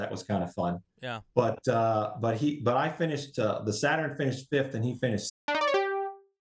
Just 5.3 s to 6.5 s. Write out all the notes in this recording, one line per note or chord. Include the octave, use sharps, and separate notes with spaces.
D4
D#4
D5
C#5
G4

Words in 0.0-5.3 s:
That was kind of fun Yeah. but uh but he but i finished uh, the saturn finished fifth and he finished